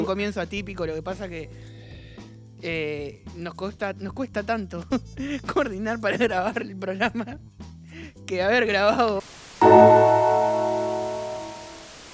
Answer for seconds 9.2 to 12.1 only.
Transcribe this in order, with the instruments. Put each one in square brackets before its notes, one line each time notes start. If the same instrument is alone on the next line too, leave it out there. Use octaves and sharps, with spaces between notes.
[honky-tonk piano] A2 F#4 A4 [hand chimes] D#5 A#5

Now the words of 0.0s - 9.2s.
un comienzo atípico, lo que pasa que eh, nos, cuesta, nos cuesta tanto coordinar para grabar el programa que haber grabado